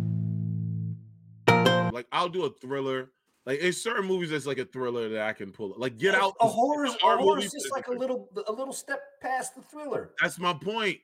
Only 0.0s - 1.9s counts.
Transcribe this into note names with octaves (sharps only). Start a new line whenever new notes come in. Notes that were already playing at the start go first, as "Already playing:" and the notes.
Already playing: A2 E3
A#2 F3 A#4
C5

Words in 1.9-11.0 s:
Like I'll do a thriller. Like it's certain movies that's like a thriller that I can pull. Like Get Out. A horror, a horror is just like a little a little step past the thriller. That's my point.